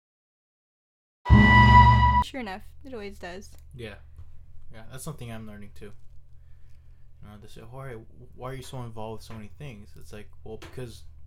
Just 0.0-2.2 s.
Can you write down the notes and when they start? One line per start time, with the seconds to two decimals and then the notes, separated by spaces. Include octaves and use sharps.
1.30 C#2 A#2 G#3 B5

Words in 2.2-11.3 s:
sure enough, it always does. Yeah, yeah, that's something I'm learning too. You know, they say, "Why, why are you so involved with so many things?" It's like, well, because